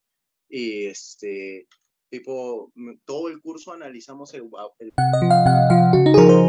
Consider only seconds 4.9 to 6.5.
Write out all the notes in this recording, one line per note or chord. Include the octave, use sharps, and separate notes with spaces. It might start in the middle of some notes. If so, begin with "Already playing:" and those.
C3 F#5
D#5
F3
F5
C3 F#5
F3 F5
C#3 F#4
D#4
G#4
F3 A#4
C5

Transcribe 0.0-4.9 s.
Y este, tipo, todo el curso analizamos el, el